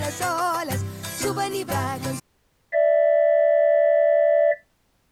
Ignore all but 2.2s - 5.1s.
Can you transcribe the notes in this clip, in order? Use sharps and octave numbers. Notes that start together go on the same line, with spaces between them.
D5 E5